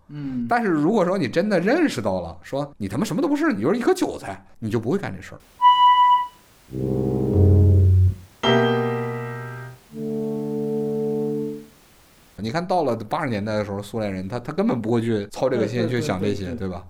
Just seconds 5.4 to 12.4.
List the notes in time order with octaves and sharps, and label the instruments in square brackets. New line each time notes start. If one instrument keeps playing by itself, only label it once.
[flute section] B5
[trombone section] C2 G#2
[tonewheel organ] F#2
[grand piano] B2 A#3 G4 E5 A#5 G7
[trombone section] D3 A3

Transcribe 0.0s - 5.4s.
嗯，但是如果说你真的认识到了，说你他妈什么都不是，你就是一颗韭菜，你就不会干这事儿。